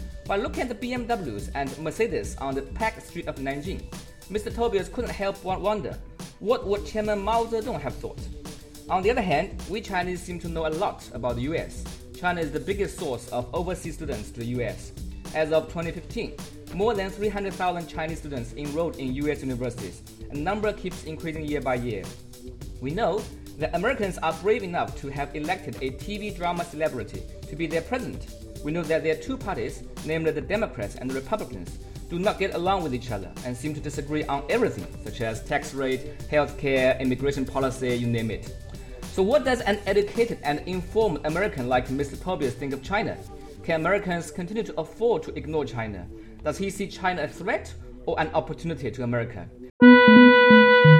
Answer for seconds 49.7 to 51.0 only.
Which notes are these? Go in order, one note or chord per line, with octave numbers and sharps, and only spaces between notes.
B3 B4
A3
B3
A3
D#3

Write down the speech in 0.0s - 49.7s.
By looking at the BMWs and Mercedes on the packed street of Nanjing, Mr. Tobias couldn't help but wonder what would Chairman Mao Zedong have thought. On the other hand, we Chinese seem to know a lot about the US. China is the biggest source of overseas students to the US. As of 2015, more than 300,000 Chinese students enrolled in US universities, and the number keeps increasing year by year. We know that Americans are brave enough to have elected a TV drama celebrity to be their president we know that their two parties, namely the Democrats and the Republicans, do not get along with each other and seem to disagree on everything, such as tax rate, healthcare, immigration policy, you name it. So, what does an educated and informed American like Mr. Tobias think of China? Can Americans continue to afford to ignore China? Does he see China a threat or an opportunity to America?